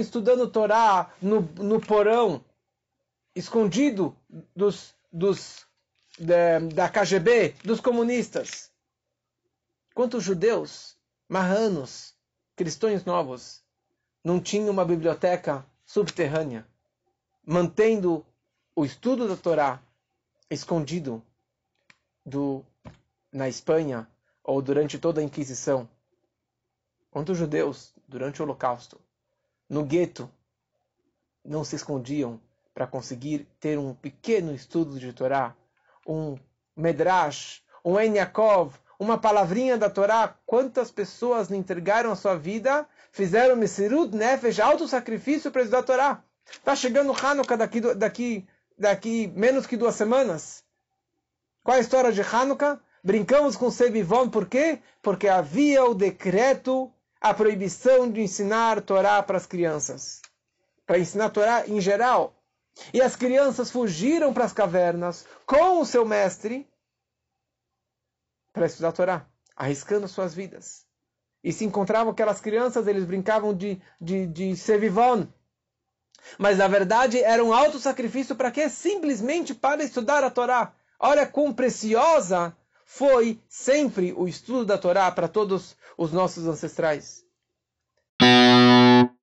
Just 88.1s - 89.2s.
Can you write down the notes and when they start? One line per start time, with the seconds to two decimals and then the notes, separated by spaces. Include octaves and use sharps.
88.22 B3 F#4